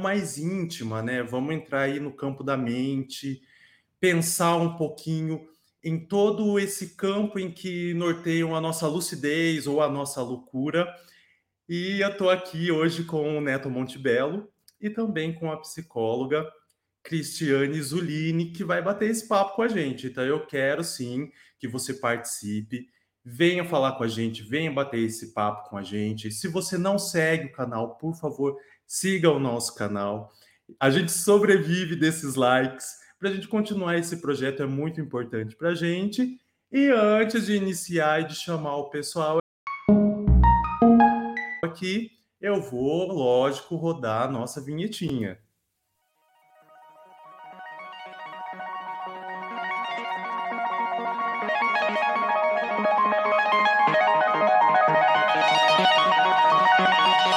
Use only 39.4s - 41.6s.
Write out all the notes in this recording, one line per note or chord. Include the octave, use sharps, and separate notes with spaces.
C#6
G#3
B1
A#5
D#6
A#3
G#5
B6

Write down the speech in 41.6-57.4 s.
aqui, eu vou, lógico, rodar a nossa vinhetinha.